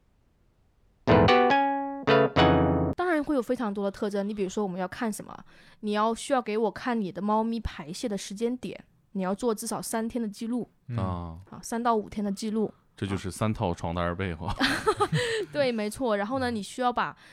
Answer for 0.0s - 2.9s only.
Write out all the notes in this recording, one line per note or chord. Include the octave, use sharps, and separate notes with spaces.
A#1 E2 G#2 A3 A#4 B4
B3 F#4 G4 F#5
C#4 G#5
C#3 A3 B4 F5
F2 C#3 E3 D#4 F#5 G#5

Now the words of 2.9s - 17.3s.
当然会有非常多的特征。你比如说，我们要看什么？你要需要给我看你的猫咪排泄的时间点，你要做至少三天的记录啊，好，三到五天的记录。这就是三套床单被哈，对，没错。然后呢，你需要把